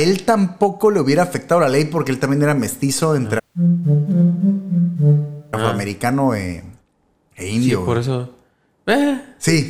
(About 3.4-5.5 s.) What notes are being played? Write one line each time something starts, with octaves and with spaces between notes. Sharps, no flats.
F3
D3
G3
F3
G3
F3
D3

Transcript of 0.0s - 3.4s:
él tampoco le hubiera afectado la ley porque él también era mestizo entre